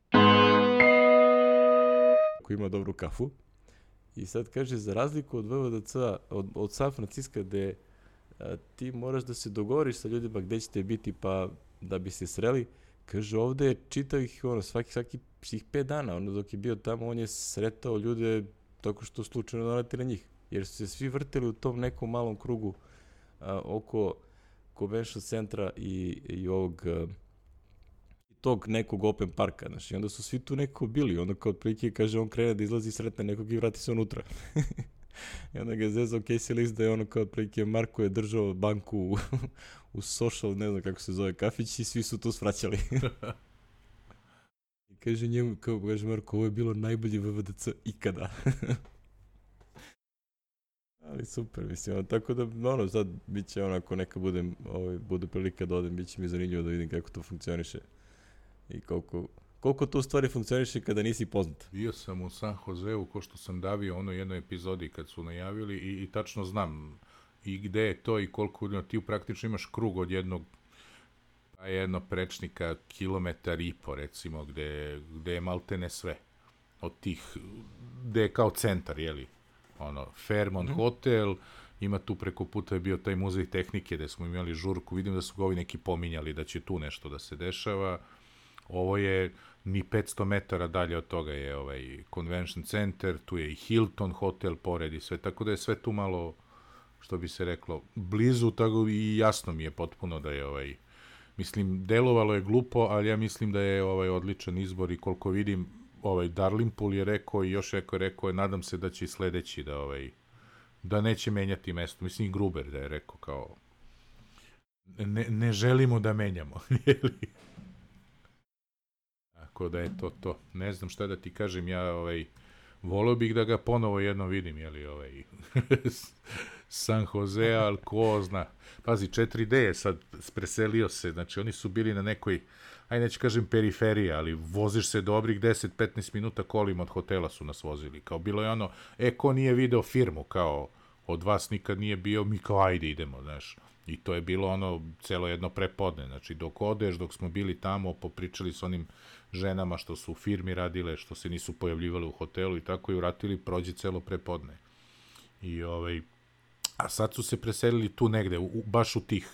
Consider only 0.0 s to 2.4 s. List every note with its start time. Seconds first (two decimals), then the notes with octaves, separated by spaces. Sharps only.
0.14 G#2 B3
0.80 D#5 C7